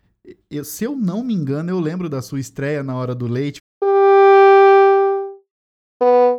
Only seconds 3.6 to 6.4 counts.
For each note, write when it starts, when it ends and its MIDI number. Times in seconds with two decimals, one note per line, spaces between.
3.83 5.35 67
6.01 6.32 59